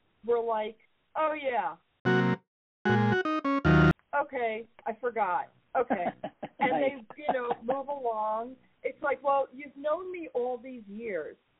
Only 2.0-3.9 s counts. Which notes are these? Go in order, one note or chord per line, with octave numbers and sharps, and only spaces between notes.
C3 F#3 A#3 F#4
A#2 G#3 F#4
F#4
D#4
C#4
D#2 D#3 F#3 F4